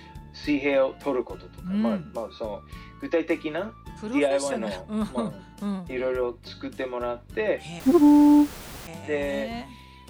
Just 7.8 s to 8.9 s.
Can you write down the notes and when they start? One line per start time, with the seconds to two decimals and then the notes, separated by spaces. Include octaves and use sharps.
7.86 C4
7.93 F4
8.00 D4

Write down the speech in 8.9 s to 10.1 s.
で、